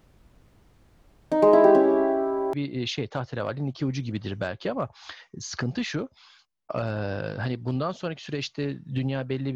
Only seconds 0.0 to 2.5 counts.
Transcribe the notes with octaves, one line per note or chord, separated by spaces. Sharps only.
D#4
G#3
E4
G4
C#4